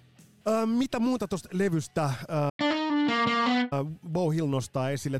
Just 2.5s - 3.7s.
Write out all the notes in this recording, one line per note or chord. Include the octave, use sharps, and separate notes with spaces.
D4
D#4
D4
A#3
A#3
B3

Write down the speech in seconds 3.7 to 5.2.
Bo Hill nostaa esille?